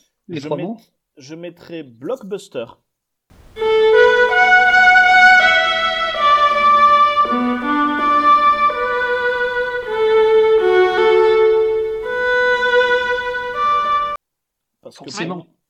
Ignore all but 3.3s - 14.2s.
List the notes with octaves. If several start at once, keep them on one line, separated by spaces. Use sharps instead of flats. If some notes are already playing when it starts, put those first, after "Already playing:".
A4
B4
F#5
F#5
F#5
E5
D5
D5
B3
D4
D5
B4
A4
F#4
A4
B4
D5